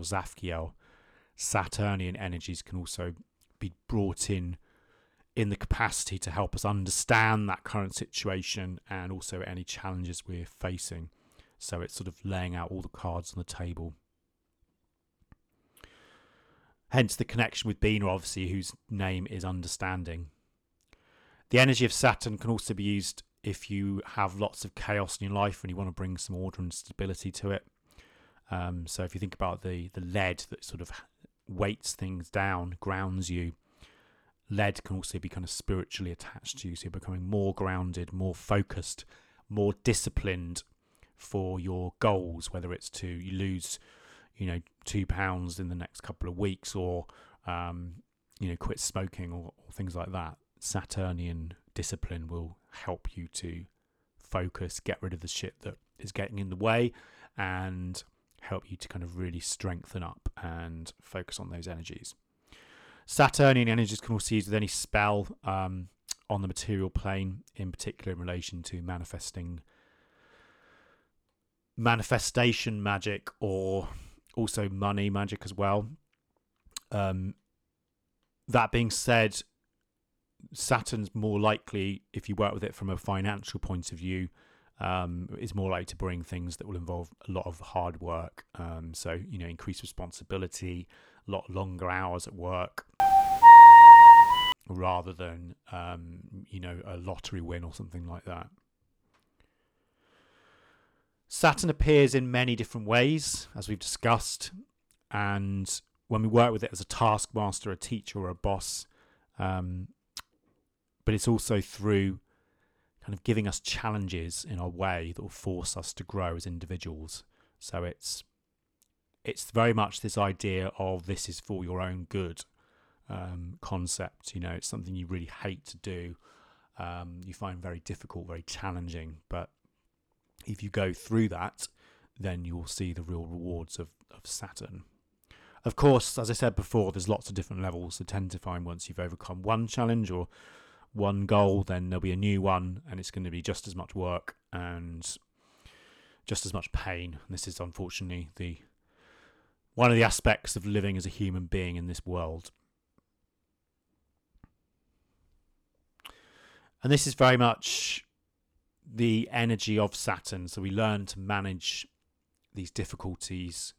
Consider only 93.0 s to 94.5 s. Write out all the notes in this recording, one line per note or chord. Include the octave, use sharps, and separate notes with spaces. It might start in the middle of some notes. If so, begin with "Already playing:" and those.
Already playing: G5
A#5
B5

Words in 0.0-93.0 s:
Zaphkiel, Saturnian energies can also be brought in in the capacity to help us understand that current situation and also any challenges we're facing. So it's sort of laying out all the cards on the table Hence the connection with Bina, obviously, whose name is understanding. The energy of Saturn can also be used if you have lots of chaos in your life and you want to bring some order and stability to it. Um, so if you think about the the lead that sort of weights things down, grounds you, lead can also be kind of spiritually attached to you. So you're becoming more grounded, more focused, more disciplined for your goals, whether it's to you lose you know, two pounds in the next couple of weeks or, um, you know, quit smoking or, or things like that. Saturnian discipline will help you to focus, get rid of the shit that is getting in the way, and help you to kind of really strengthen up and focus on those energies. Saturnian energies can also use with any spell um, on the material plane, in particular in relation to manifesting manifestation magic or also money magic as well. Um, that being said, Saturn's more likely, if you work with it from a financial point of view, um, is more likely to bring things that will involve a lot of hard work. Um, so, you know, increased responsibility, a lot longer hours at work